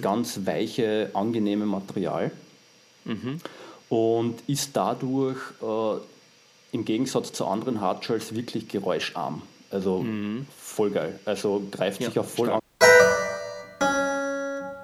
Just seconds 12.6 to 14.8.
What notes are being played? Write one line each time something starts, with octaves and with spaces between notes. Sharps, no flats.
B4 E5 G5 A#5
D5
C#4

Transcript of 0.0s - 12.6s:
ganz weiche, angenehme Material. Mhm. Und ist dadurch äh, im Gegensatz zu anderen Hardshells wirklich geräuscharm. Also mhm. voll geil. Also greift ja, sich auch voll stark.